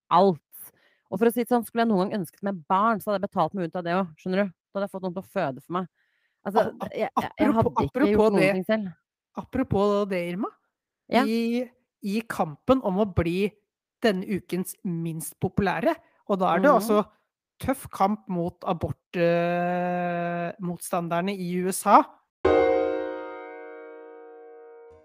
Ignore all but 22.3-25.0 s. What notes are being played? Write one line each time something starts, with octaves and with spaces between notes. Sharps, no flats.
D#4 F#4 A#4 C5